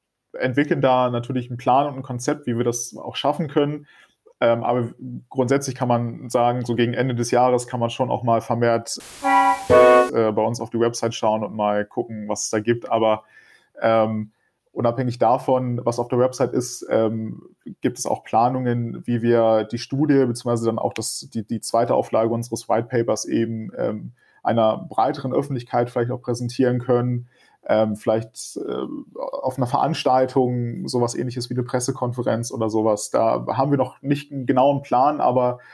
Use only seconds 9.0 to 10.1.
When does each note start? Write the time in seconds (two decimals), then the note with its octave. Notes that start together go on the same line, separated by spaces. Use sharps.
9.24 C#4 G5 B5
9.70 B3 C4 F#4 A4 B4 D#5 C#6